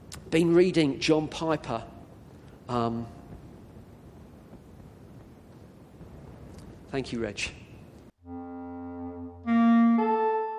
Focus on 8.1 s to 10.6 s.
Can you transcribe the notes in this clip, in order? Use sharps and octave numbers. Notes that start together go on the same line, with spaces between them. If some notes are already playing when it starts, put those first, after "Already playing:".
F2
A#3
A4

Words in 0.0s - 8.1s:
been reading John Piper. Um, thank you, Reg.